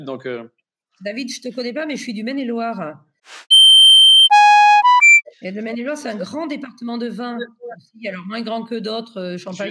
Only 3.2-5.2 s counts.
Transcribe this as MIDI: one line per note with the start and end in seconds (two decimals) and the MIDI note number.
3.51 4.26 103
4.31 4.83 80
4.83 4.99 83
5.01 5.16 98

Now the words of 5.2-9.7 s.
Et le Maine-et-Loire, c'est un grand département de vin. alors moins grand que d'autres, euh, Champagne.